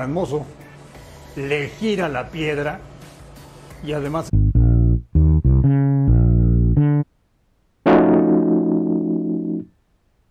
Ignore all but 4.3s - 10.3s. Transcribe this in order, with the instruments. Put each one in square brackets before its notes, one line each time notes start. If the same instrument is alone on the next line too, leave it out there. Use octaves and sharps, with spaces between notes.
[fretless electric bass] G#1
A#1
D#2
C2
C#3
A#1
D3
[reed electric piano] F3 A3 C#4 D#4 F4 F#4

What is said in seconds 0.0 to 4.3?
Almozo, le gira la piedra y además